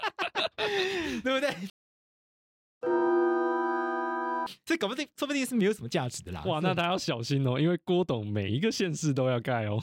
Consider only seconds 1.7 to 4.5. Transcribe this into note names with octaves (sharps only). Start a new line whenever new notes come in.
B3 E4 F4 B4 G5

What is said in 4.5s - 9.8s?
这搞不定，说不定是没有什么价值的啦。哇，那他要小心哦，因为郭董每一个县市都要盖哦。